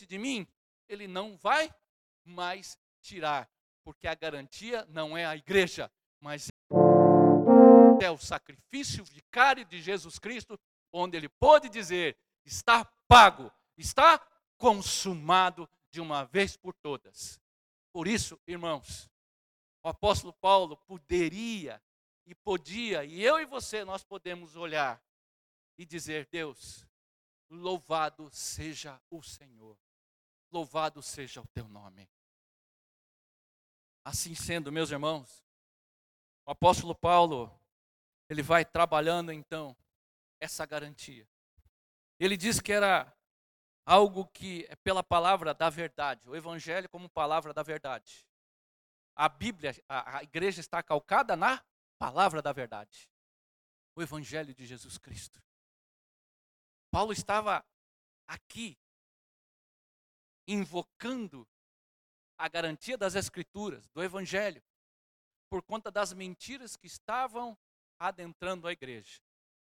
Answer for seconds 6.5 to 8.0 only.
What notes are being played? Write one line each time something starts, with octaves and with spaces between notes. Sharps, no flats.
A2 D3 F3 D4
A#3 C4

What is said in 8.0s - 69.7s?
é o sacrifício vicário de Jesus Cristo, onde ele pode dizer: está pago, está consumado de uma vez por todas. Por isso, irmãos, o apóstolo Paulo poderia e podia, e eu e você, nós podemos olhar e dizer: Deus, louvado seja o Senhor, louvado seja o teu nome. Assim sendo, meus irmãos, o apóstolo Paulo, ele vai trabalhando então essa garantia. Ele diz que era algo que é pela palavra da verdade, o evangelho como palavra da verdade. A Bíblia, a, a igreja está calcada na palavra da verdade. O evangelho de Jesus Cristo. Paulo estava aqui invocando a garantia das escrituras, do evangelho, por conta das mentiras que estavam adentrando a igreja.